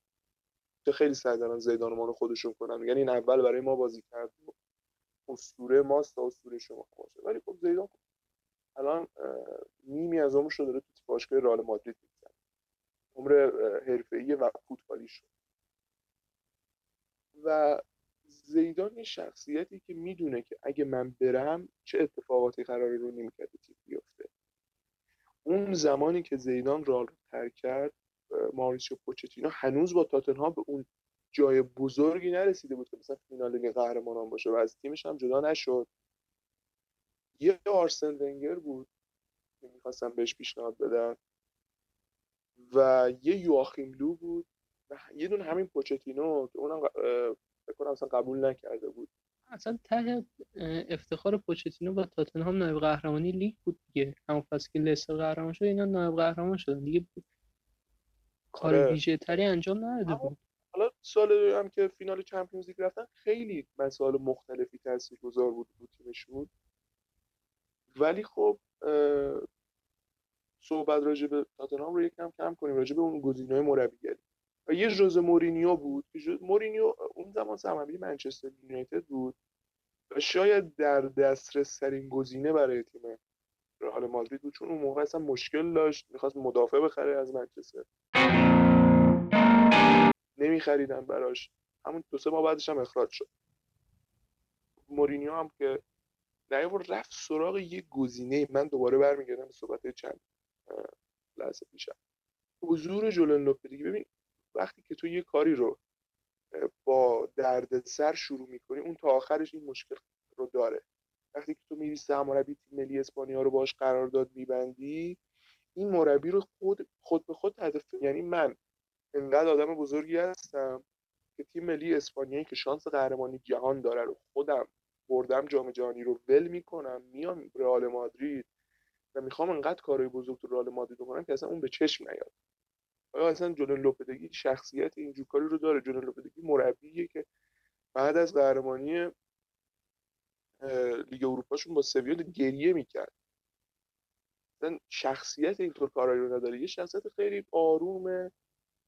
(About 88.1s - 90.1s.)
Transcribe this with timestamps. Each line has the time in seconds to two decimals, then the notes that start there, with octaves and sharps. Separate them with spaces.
88.15 B3 C4 F#4
88.29 F2 A#2
89.33 G#3 A#3
89.72 E2 G3 A#3 D4 B4 G#5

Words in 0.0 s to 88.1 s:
خیلی سعی دارن زیدان ما رو خودشون کنن. یعنی این اول برای ما بازی کرد. اسطوره ماست تا اسطوره شما باشه. ولی خب زیدان الان نیمی از عمرش رو داره تو باشگاه رئال مادرید میگذره. عمر حرفه‌ای و فوتبالی شد و زیدان یه شخصیتی که می‌دونه که اگه من برم چه اتفاقاتی قراره رو نیمکت تیم بیفته. اون زمانی که زیدان رال رو ترک کرد ماریسیو پوچتینو هنوز با تاتنهام به اون جای بزرگی نرسیده بود که مثلا فینال لیگ قهرمانان باشه و از تیمش هم جدا نشد. یه آرسن ونگر بود که می‌خواستم بهش پیشنهاد بدن و یه یواخیم لو بود و یه دونه همین پوچتینو که اونم فکر اصلا قبول نکرده بود. اصلا ته افتخار پوچتینو با تاتنهام نایب قهرمانی لیگ بود دیگه. همون فصل که لستر قهرمان شد اینا نایب قهرمان شدن دیگه. کار آره. ویژه تری انجام نداده بود. حالا سال هم که فینال چمپیونز لیگ رفتن خیلی مسائل مختلفی تاثیرگذار بود بود تیمشون. ولی خب صحبت راجع به تاتنهام رو یکم کم کنیم راجع به اون گزینه‌های مربیگری. و یه ژوزه مورینیو بود مورینیو اون زمان سرمربی منچستر یونایتد بود و شاید در دسترس ترین گزینه برای تیم رئال مادرید بود چون اون موقع اصلا مشکل داشت می‌خواست مدافع بخره از منچستر.